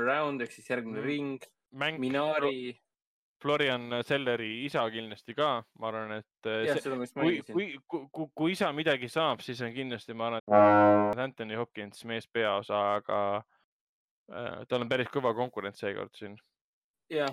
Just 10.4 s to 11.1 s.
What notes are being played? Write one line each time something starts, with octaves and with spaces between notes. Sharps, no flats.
G#2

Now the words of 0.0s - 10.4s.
Round ehk siis järgmine mm. ring, Minari Florian Selleri isa kindlasti ka, ma arvan, et eh, ja, see, kui, kui, kui, kui isa midagi saab, siis on kindlasti, ma arvan,